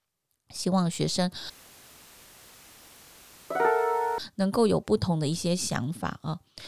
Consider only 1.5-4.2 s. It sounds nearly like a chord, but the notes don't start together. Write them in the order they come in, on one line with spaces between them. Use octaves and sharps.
E5 F#5 A#4 A4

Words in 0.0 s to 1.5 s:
希望学生